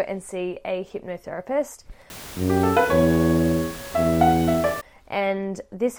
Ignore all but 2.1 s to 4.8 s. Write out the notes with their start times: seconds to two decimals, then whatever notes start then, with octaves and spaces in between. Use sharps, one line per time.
2.37 F#2
2.50 G4
2.63 A4
2.77 B4
2.90 E2 C#5
3.95 E2 E5
4.21 F#5
4.48 E5
4.64 D5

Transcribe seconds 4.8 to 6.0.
And this